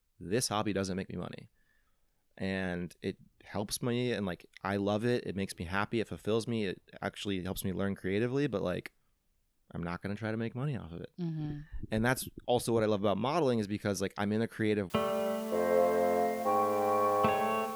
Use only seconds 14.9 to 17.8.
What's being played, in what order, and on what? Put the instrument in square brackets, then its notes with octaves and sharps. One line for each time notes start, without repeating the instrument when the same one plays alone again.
[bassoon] G3 [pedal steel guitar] A3
[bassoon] F2 [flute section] C5 D#5 F5
[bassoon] G#2 [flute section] G5 C#6
[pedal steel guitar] A3 C#5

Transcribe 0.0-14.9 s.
this hobby doesn't make me money. And it helps me and like I love it. It makes me happy. It fulfills me. It actually helps me learn creatively, but like I'm not going to try to make money off of it. Mm-hmm. And that's also what I love about modeling is because like I'm in a creative